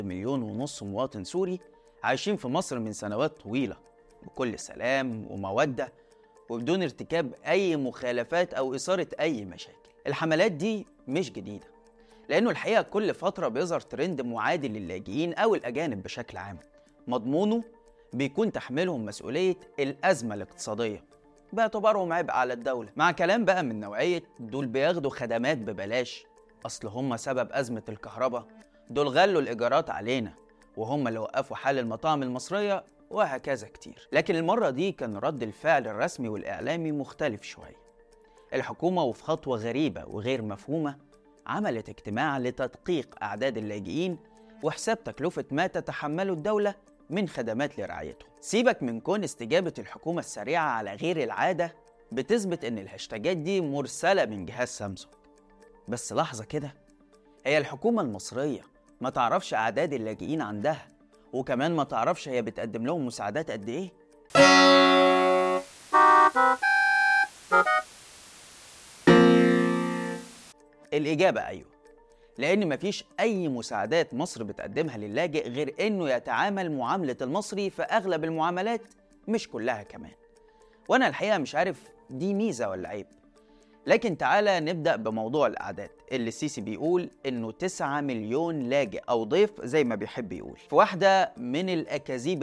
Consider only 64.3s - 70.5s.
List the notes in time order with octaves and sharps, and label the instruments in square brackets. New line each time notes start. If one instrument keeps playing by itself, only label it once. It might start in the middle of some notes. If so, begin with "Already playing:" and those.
[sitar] F#3 C#4 E5
[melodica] D#4 F#4 G4
C4 B4
G5 G#5
F#3 G#4 A#4
D#5 F#5
[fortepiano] F3 A#3 C4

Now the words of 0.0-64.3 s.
مليون ونص مواطن سوري عايشين في مصر من سنوات طويلة بكل سلام ومودة وبدون ارتكاب أي مخالفات أو إثارة أي مشاكل. الحملات دي مش جديدة. لأنه الحقيقة كل فترة بيظهر ترند معادي للاجئين أو الأجانب بشكل عام. مضمونه بيكون تحميلهم مسؤولية الأزمة الاقتصادية. باعتبارهم عبء على الدولة. مع كلام بقى من نوعية دول بياخدوا خدمات ببلاش. أصل هم سبب أزمة الكهرباء. دول غلوا الإيجارات علينا وهم اللي وقفوا حال المطاعم المصرية وهكذا كتير. لكن المرة دي كان رد الفعل الرسمي والإعلامي مختلف شوية. الحكومة وفي خطوة غريبة وغير مفهومة عملت اجتماع لتدقيق أعداد اللاجئين وحساب تكلفة ما تتحمله الدولة من خدمات لرعايتهم سيبك من كون استجابة الحكومة السريعة على غير العادة بتثبت إن الهاشتاجات دي مرسلة من جهاز سامسونج. بس لحظة كده هي الحكومة المصرية ما تعرفش أعداد اللاجئين عندها وكمان ما تعرفش هي بتقدم لهم مساعدات قد إيه؟